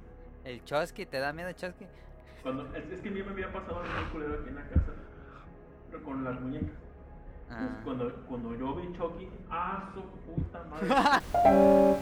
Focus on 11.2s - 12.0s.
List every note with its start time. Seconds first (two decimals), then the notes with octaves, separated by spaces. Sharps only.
11.34 F5
11.45 G3 C#4 E5 G5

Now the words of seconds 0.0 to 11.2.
El Chosky, ¿te da miedo Chosky? Cuando, es, es que a mí me había pasado algo muy culero aquí en la casa, pero con las muñecas. Entonces, Ah. cuando, cuando yo vi Chucky, ¡ah, su puta madre!